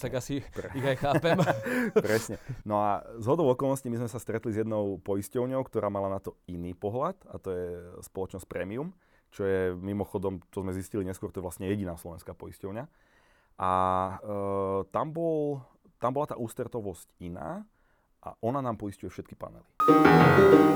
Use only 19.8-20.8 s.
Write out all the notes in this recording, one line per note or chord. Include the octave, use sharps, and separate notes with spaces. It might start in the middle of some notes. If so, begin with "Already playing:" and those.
Already playing: D#6
D#3
E2
F#1
G3
D#3